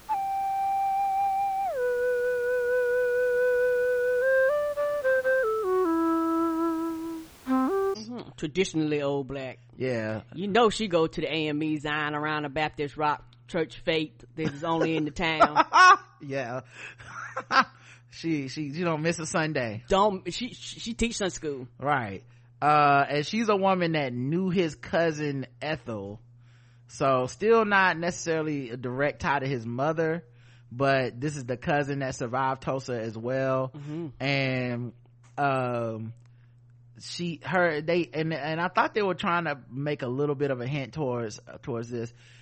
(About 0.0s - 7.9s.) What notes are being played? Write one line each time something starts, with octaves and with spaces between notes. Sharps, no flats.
A5
G5
B4
C5
D5
D5
C5
C5
A4
F#4
E4
C4
G4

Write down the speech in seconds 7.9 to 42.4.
Mhm. Traditionally old black. Yeah. You know she go to the AME Zion around the Baptist Rock Church Faith that is only in the town. yeah. she, she, you don't miss a Sunday. Don't she? She teach Sunday school. Right. Uh, and she's a woman that knew his cousin Ethel. So still not necessarily a direct tie to his mother, but this is the cousin that survived Tulsa as well. And, um, she, her, they, and, and I thought they were trying to make a little bit of a hint towards, towards this,